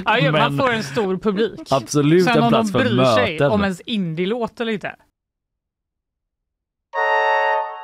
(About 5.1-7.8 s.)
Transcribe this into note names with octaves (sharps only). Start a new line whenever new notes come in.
A4 C#5 D#5 F#5 A5 A#5